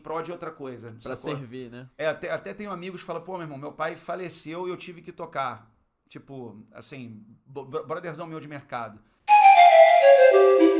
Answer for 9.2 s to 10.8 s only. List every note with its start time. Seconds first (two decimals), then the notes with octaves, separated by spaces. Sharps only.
9.28 G#5
9.42 G5
9.56 F5
9.71 E5
9.85 F5
10.01 C#5
10.17 C5
10.32 G4
10.59 E4